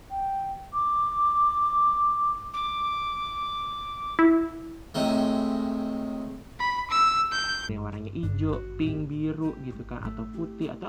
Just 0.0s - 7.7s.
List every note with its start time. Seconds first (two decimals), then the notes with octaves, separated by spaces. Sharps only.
0.11 G5
0.74 D6
2.54 D6
4.19 E4
4.95 A2 C3 D#3 G#3
6.59 B5
6.90 E6
7.32 G6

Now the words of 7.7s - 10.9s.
ada yang warnanya hijau, pink, biru gitu kan? Atau putih atau